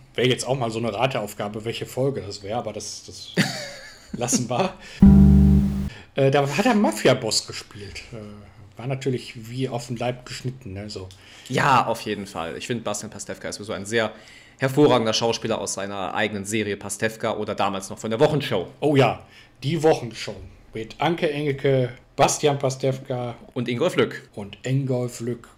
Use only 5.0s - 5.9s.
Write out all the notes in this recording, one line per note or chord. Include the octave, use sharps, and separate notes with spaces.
D2 G3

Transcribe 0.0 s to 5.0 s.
Wäre jetzt auch mal so eine Rateaufgabe, welche Folge das wäre, aber das, das lassen wir.